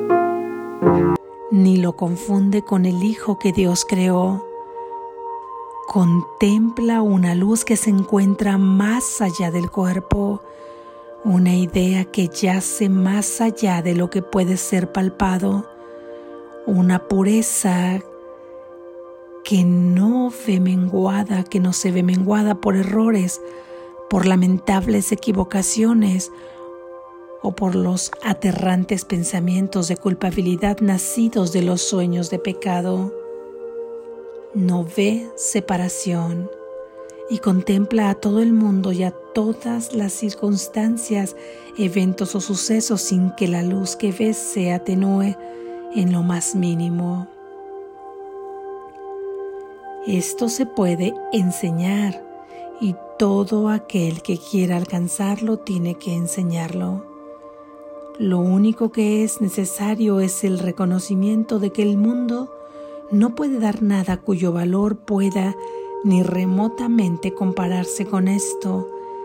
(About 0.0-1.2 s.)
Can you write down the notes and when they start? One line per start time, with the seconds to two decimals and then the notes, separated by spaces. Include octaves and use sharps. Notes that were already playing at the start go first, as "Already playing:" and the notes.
Already playing: A#2 G#4
0.10 F4
0.82 F2 D3 F3